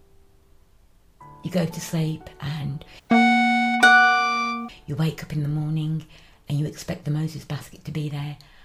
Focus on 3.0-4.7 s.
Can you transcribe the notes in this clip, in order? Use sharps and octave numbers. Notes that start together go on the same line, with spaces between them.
A#3 F#5
F#5 D6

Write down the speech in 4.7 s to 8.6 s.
you wake up in the morning and you expect the Moses basket to be there,